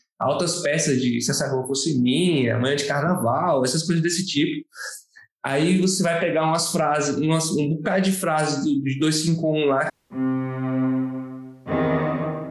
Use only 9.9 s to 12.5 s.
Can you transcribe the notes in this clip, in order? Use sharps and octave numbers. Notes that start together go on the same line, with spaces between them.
C3
E2 C3 D#3 E3